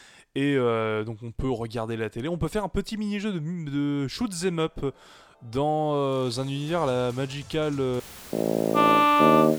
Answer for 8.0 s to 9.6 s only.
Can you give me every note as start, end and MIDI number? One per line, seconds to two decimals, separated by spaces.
8.33 8.99 33
8.75 9.46 62
9.19 9.51 39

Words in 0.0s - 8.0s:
Et euh, donc on peut regarder la télé. On peut faire un petit mini-jeu de, de shoot them up dans euh, un univers la magical.